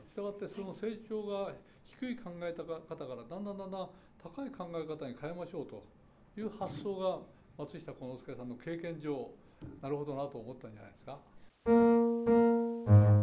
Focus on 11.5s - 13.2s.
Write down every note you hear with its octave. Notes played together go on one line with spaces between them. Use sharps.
A#3
A#3
G#2